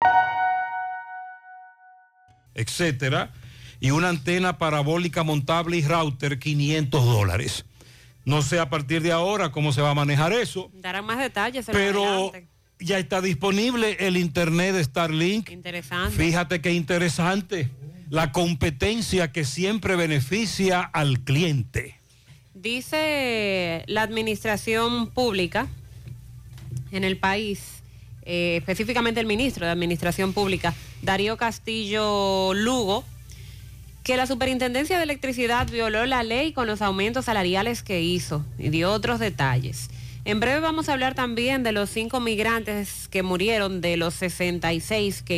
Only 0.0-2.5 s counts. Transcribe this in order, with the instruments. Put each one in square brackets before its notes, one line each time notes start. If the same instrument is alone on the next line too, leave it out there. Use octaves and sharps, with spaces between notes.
[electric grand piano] F#5 A#5